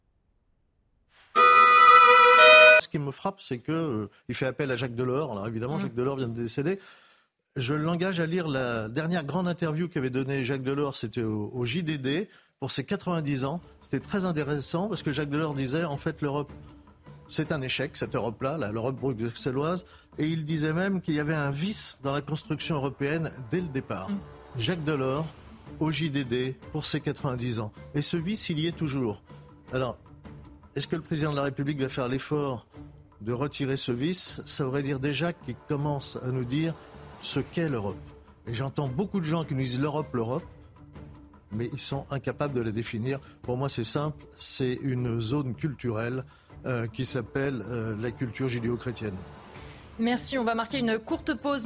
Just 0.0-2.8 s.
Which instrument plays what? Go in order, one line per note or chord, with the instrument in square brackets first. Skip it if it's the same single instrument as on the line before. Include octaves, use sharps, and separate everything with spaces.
[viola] B4 [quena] D#6 [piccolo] E6
[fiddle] D#5 [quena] F#6